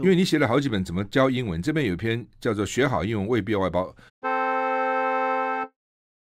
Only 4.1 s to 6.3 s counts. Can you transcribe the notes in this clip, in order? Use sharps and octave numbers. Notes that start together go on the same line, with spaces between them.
C4 A4 C5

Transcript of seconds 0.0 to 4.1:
因为你写了好几本怎么教英文，这边有一篇叫做《学好英文未必要外包》。